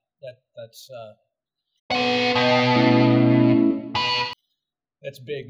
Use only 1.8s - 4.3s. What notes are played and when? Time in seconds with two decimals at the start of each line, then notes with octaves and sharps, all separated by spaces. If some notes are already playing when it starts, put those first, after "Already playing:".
1.91 B3 C4 F#5
2.35 B2 D#5 G5 A5
2.75 A3 C#4 E4
3.95 B2 B4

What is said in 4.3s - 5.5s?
that's big.